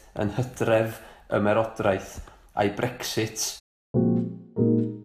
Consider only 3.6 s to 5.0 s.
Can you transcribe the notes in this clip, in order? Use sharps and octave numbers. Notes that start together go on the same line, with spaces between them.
A#2 F3 G#3 C4 F#4
A#2 G#3 D#4 F#4 A#4